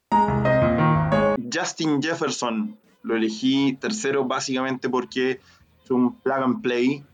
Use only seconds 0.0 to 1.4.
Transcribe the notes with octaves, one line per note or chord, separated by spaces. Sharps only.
G#3 A#5
C2
C4 D#5
A#2
D#3
G#1
G#3 C#5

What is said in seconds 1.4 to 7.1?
Justin Jefferson. Lo elegí tercero básicamente porque es un plug and play.